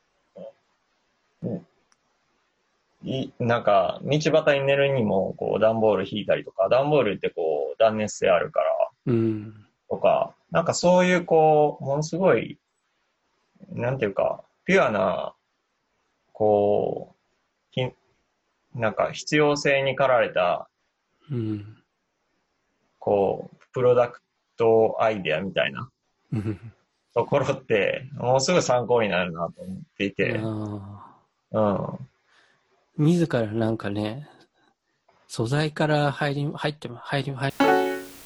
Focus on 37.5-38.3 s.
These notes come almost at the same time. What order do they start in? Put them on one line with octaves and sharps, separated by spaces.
C#4 A4 F#4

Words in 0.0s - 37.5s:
うんい、なんか、道端に寝るにも、こう、段ボール引いたりとか、段ボールってこう、断熱性あるから、うん。とか、なんかそういうこう、ものすごい、なんていうか、ピュアな、こう、ひなんか必要性に駆られた、うん。こう、プロダクトアイデアみたいなうん。ところって、もうすぐ参考になるなと思っていて、あうん。ー自らなんかね、素材から入り、入っても、入り、